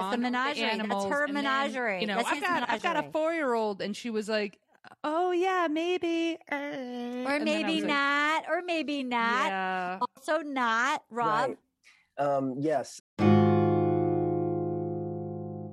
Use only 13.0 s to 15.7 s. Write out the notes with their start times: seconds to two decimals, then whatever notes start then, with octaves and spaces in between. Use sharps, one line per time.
13.19 G#2 D#3 F4 F#4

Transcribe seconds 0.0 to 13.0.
bond with menagerie. That's her and then, menagerie. you know, That's I've his got, I've got a four year old, and she was like, "Oh yeah, maybe, uh," Or and then I maybe was like, not. Or maybe not. Yeah. Also not. Rob. Right. Um, yes,